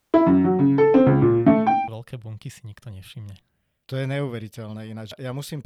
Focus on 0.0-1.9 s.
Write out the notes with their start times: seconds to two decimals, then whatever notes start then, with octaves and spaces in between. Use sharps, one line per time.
0.14 E4
0.26 F#2
0.44 F#3
0.59 C#3
0.78 A4
0.94 C4
1.06 C#2
1.22 A#2
1.46 A3
1.67 G5